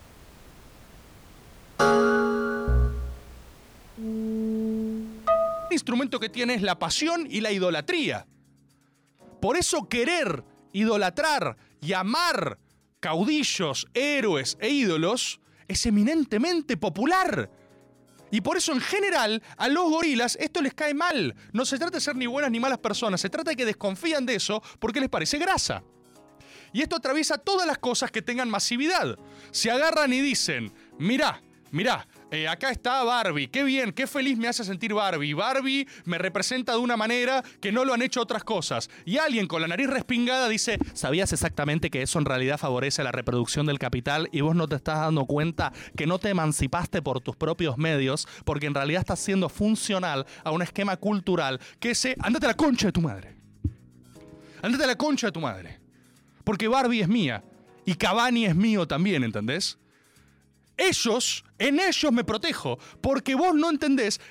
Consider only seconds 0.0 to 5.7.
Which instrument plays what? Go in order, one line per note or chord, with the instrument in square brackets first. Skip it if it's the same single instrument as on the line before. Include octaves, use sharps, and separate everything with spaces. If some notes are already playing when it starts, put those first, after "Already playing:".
[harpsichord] A#3 C#4 G#4 [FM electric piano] F6 F#6
[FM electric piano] B1
[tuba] A3
[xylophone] E5 D#6